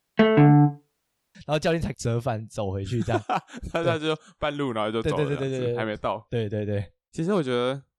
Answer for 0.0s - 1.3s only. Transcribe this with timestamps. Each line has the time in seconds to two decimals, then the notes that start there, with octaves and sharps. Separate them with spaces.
0.19 A3
0.37 D3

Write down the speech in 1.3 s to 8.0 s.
然后教练才折返走回去这样。他他就半路然后就走了，对对对对对，还没到。对对对，其实我觉得